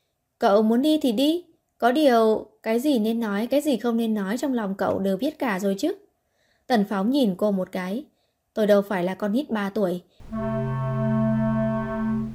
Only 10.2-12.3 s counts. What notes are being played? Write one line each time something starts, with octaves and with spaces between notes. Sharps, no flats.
C3 A3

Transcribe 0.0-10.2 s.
Cậu muốn đi thì đi, có điều cái gì nên nói, cái gì không nên nói trong lòng cậu đều biết cả rồi chứ. Tần Phóng nhìn cô một cái. Tôi đâu phải là con nít 3 tuổi,